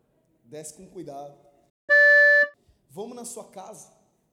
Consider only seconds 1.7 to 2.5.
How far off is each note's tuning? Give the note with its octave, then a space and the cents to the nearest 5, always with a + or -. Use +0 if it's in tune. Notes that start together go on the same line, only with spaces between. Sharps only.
D5 -15